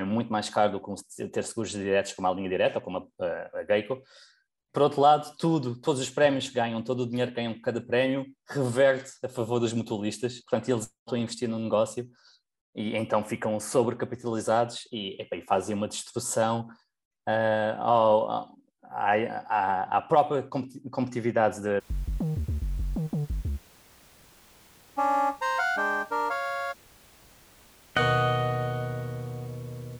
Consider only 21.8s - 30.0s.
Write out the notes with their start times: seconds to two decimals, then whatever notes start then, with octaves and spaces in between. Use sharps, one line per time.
21.90 F#1
22.08 F#1
22.20 D#3
22.37 D2
22.48 D2
22.62 F#1
22.79 F#1
22.96 D#3
23.13 D3
23.30 G1
23.45 C#2
24.98 C#4 D4
25.42 C5 A#5
25.58 F5 F#5
25.77 G#3 D4 G5
26.11 D4 A#4
26.30 C#5 F5
27.97 D#2 B2 D#5 F#5